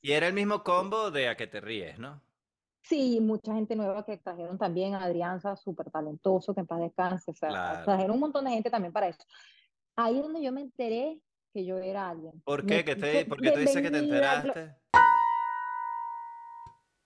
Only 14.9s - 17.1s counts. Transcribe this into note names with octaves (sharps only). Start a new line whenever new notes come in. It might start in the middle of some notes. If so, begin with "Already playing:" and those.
A#5 B5 F#6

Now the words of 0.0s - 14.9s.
Y era el mismo combo de A que te ríes, ¿no? Sí, mucha gente nueva que trajeron también Adrianza, súper talentoso, que en paz descanse. O sea, Claro. trajeron un montón de gente también para eso. Ahí es donde yo me enteré que yo era alguien. ¿Por qué? ¿Qué te, ¿Por qué tú dices que te enteraste?